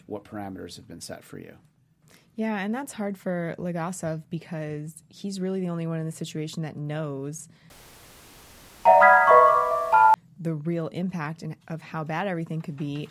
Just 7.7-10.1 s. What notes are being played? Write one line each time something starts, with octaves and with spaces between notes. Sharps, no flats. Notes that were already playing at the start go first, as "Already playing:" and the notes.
D5 E5 F#5 A#5
F#5 B5 D#6 F6 G#6 B6
B4 D#5 E5 B5 C#6
D6
E5
A5 B5 F6